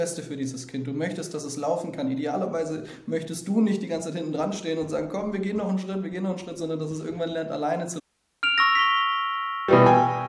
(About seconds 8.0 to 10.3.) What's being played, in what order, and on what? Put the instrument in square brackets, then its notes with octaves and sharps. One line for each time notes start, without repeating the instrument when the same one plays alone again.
[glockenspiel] F6 D7 F7
C#6 E6 A#6
B6 G7
[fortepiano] B2 E3 G3
G5 G#5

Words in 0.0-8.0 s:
Beste für dieses Kind. Du möchtest, dass es laufen kann. Idealerweise möchtest du nicht die ganze Zeit hinten dran stehen und sagen, komm, wir gehen noch einen Schritt, wir gehen noch einen Schritt, sondern dass es irgendwann lernt, alleine zu